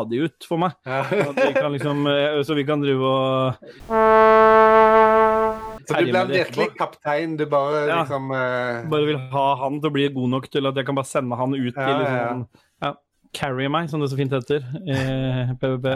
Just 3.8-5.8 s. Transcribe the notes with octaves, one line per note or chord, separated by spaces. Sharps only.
A3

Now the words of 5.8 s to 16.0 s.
Så du blir virkelig kaptein, du bare Ja. liksom uh... Bare vil ha han til å bli god nok til at jeg kan bare sende han ut til Ja, ja, ja. liksom, ja, Carry meg, som det så fint heter Eh, PVP.